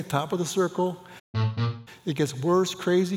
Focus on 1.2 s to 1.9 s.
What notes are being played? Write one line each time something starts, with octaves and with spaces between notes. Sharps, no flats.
A2
A#2